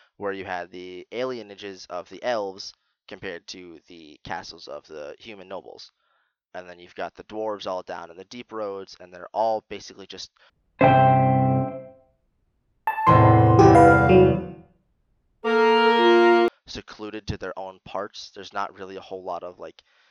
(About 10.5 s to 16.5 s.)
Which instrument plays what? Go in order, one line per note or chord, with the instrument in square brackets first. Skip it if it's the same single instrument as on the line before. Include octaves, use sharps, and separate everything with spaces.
[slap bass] G2 C3 C#4 [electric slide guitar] C5 E5 G5
[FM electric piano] A5
[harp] E2 A2 C3 [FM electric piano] C6
[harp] G1 E2 [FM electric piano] G4
[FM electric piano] B4 F5
F#3
[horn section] A#3 A#4 [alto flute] A4
[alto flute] F4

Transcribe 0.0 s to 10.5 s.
where you had the alienages of the elves compared to the castles of the human nobles. And then you've got the dwarves all down in the deep roads, and they're all basically just